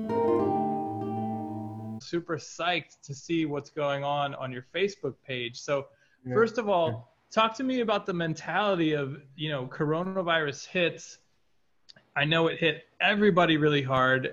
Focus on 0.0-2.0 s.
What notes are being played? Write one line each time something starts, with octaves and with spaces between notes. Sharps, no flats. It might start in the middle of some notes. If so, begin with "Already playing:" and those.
Already playing: A3
C4 A#4
D#4 F4
D3 G4
A3
D#4
A2
A2 G4
A3
D#4
A2
A2
A3